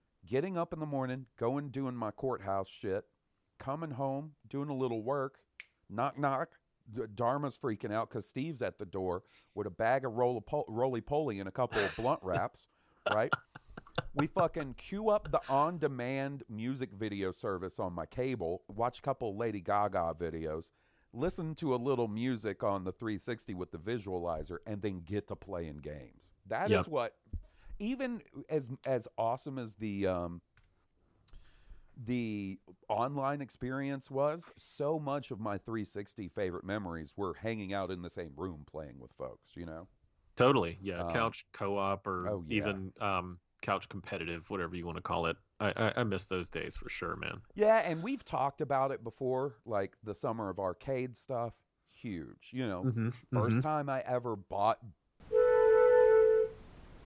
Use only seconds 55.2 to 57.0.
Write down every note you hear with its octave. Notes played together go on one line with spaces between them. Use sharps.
A4 B4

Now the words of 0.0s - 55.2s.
getting up in the morning, going doing my courthouse shit, coming home, doing a little work, knock knock. Dharma's freaking out because Steve's at the door with a bag of roly poly and a couple of blunt wraps, right? we fucking queue up the on-demand music video service on my cable, watch a couple Lady Gaga videos, listen to a little music on the 360 with the visualizer, and then get to playing games. That is what, even as as awesome as the um, the online experience was, so much of my 360 favorite memories were hanging out in the same room playing with folks. You know. Totally. Yeah. Um, couch co-op or oh, yeah. even um, couch competitive, whatever you want to call it. I, I, I miss those days for sure, man. Yeah, and we've talked about it before, like the summer of arcade stuff. Huge, you know. Mm-hmm. 1st time I ever bought